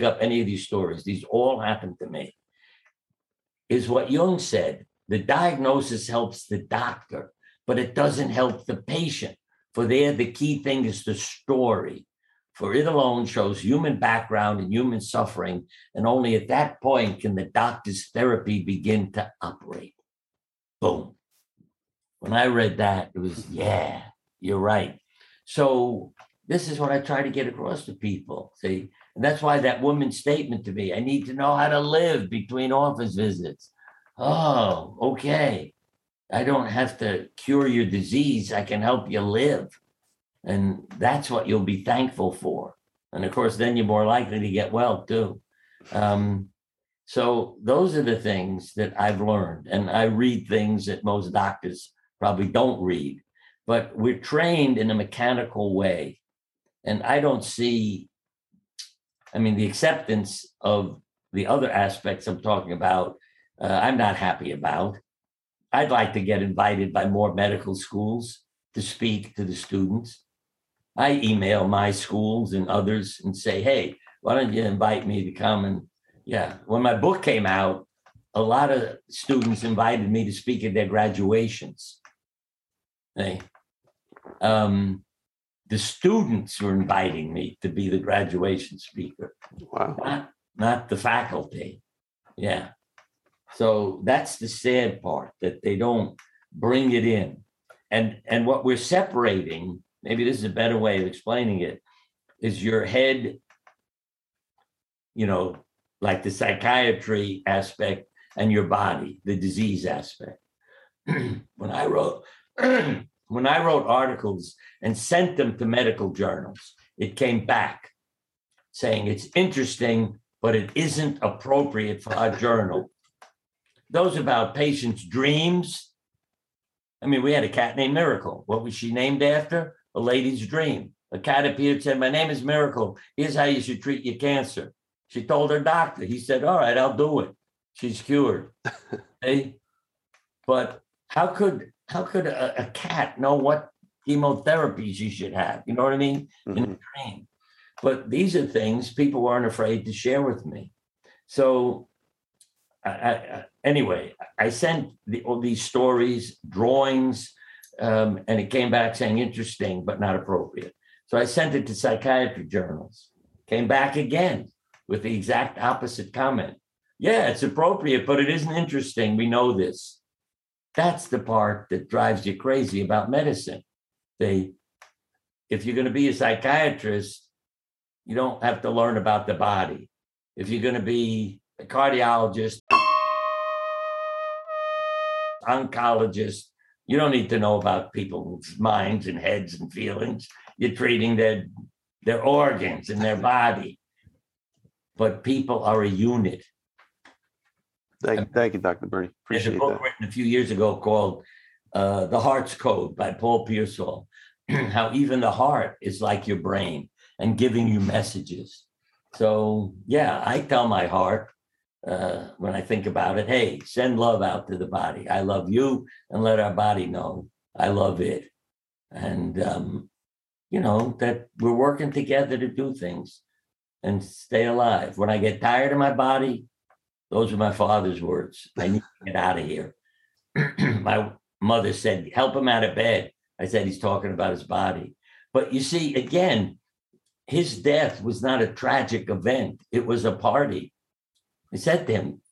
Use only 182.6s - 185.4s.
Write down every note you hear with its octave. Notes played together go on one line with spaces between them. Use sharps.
D#5 C6 C#6 E7
D#5